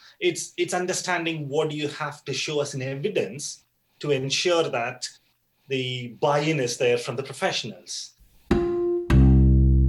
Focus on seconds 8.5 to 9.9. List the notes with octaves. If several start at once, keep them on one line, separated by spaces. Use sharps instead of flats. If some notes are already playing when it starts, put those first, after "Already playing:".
F4
C2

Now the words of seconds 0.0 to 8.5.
it's it's understanding what you have to show us in evidence to ensure that the buy-in is there from the professionals.